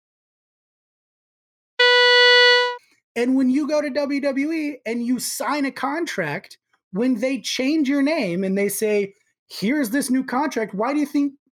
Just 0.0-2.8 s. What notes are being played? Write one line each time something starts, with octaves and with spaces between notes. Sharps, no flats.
B4